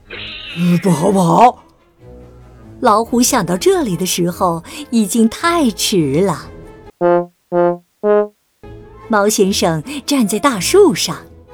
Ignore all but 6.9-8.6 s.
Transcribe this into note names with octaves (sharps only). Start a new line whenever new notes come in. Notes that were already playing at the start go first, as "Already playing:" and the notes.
F3
F3
G#3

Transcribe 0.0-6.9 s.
不好，不好！老虎想到这里的时候，已经太迟了。